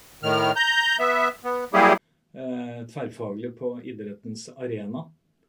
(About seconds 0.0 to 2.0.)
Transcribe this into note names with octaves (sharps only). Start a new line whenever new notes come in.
A2 D#3 F6
A#5 G6
B3 E5
B3
F#3 G3 A#3 E4 G4 G#4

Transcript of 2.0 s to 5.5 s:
Eh, tverrfaglig på idrettens arena.